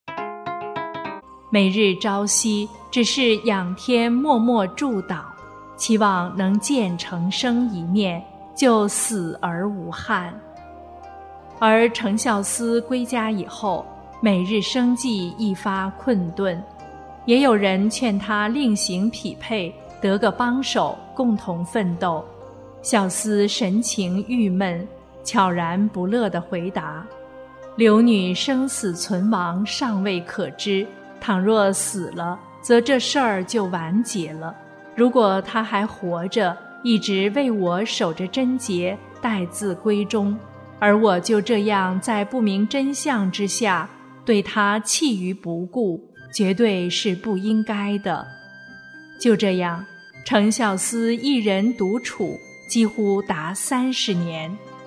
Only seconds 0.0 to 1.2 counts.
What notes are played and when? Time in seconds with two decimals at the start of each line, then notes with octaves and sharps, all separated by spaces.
0.08 E4
0.17 G#3 F4
0.46 F4
0.61 G#3
0.76 E4
0.94 E4
1.04 G3 D#4